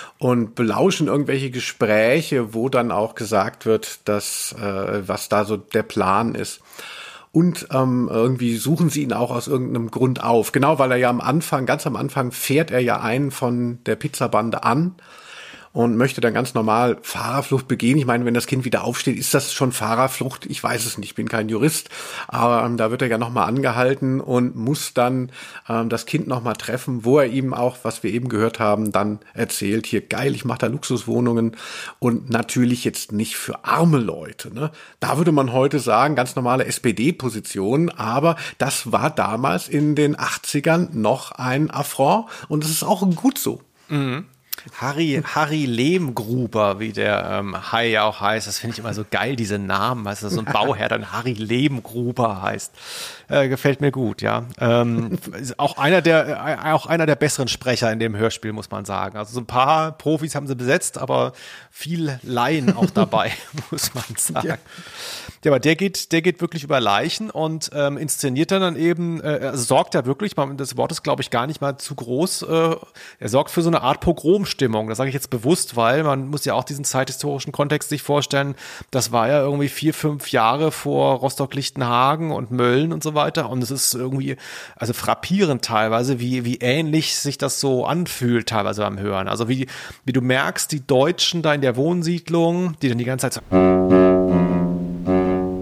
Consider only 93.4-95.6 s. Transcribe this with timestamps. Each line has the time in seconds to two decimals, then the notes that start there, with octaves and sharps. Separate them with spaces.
93.53 F#2
93.90 F#2
94.29 F2
95.07 F#2